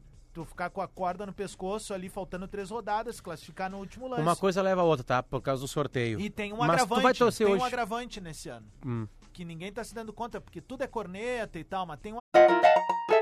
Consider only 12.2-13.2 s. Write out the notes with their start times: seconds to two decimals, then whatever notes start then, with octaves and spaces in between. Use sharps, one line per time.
12.34 F4 D#5 F#5
12.48 E4 F4 A#4
12.63 D#5 F5 F#5 A5
12.76 A#5
12.89 A#5
13.09 G#4 A4 E5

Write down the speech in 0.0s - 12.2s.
Tu, ficar com a corda no pescoço ali, faltando três rodadas, classificar no último lance. Uma coisa leva a outra, tá? Por causa do sorteio. E tem um Mas agravante. Tu vai torcer tem hoje. um agravante nesse ano. Hum. Que ninguém tá se dando conta, porque tudo é corneta e tal, mas tem um